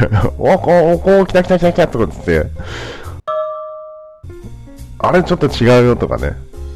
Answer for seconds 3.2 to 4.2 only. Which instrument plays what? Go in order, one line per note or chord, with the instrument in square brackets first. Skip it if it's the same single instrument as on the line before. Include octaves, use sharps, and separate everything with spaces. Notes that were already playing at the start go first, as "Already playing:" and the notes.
[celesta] D#5 D6 E6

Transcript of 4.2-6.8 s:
あれちょっと違うよとかね、